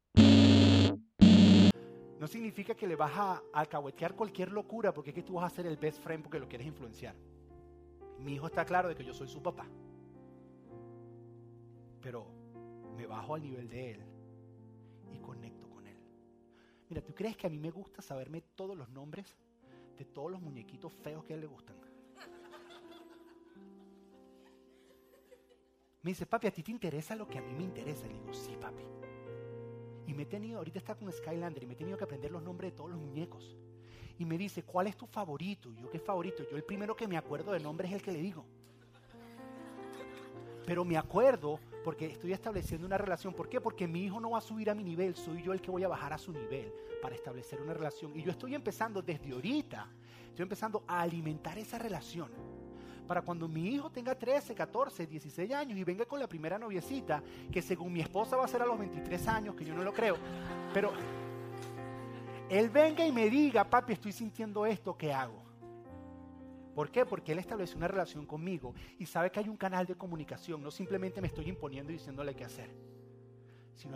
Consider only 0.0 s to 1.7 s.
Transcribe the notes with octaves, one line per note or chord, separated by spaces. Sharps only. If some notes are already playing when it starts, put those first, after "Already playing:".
G2 A3 A#3 C#4
G2 F#3 A3